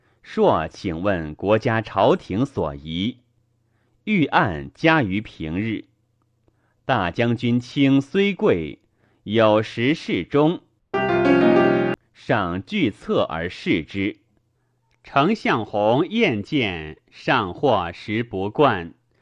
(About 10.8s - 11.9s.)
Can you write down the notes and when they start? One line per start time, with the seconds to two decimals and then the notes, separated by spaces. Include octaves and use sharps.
10.94 C2 G4
11.09 C2 F4
11.25 F3 C#4
11.40 A#2 D#4
11.56 C2 G4